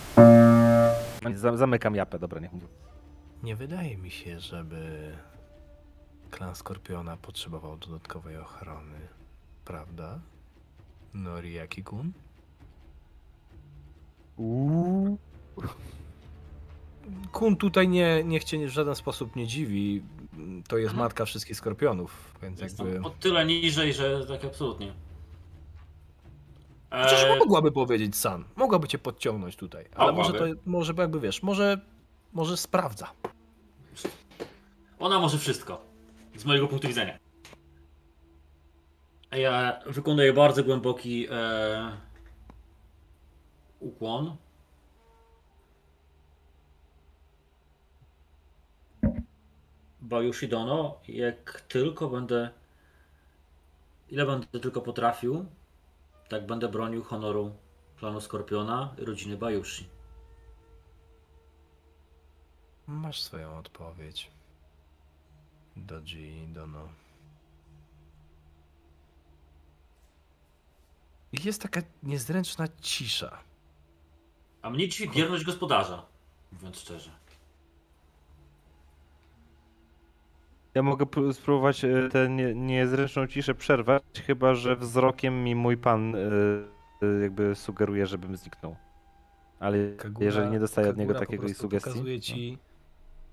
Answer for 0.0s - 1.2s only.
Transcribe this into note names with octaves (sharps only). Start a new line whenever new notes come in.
A#2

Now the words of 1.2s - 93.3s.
Zamykam japę, dobra, niech mówi. Nie wydaje mi się, żeby klan Skorpiona potrzebował dodatkowej ochrony, prawda? Noriaki-kun? Kun tutaj nie, niech cię w żaden sposób nie dziwi. To jest Mhm. matka wszystkich skorpionów, więc jest jakby. o tyle niżej, że tak absolutnie. Przecież Eee, mogłaby powiedzieć San. Mogłaby cię podciągnąć tutaj. Ale może to, może jakby wiesz, może, może sprawdza. Ona może wszystko. Z mojego punktu widzenia. Ja wykonuję bardzo głęboki e, ukłon. Bayushidono, jak tylko będę. Ile będę tylko potrafił, tak będę bronił honoru klanu Skorpiona i rodziny Bajushi. Masz swoją odpowiedź. Doji Dono. Jest taka niezręczna cisza. A mnie dziwi bierność gospodarza, mówiąc szczerze. Ja mogę pró- spróbować e, tę nie- niezręczną ciszę przerwać, chyba że wzrokiem mi mój pan e, e, jakby sugeruje, żebym zniknął. Ale Kagura- jeżeli nie dostaję od Kagura niego po takiego sugestii, Pokazuje ci.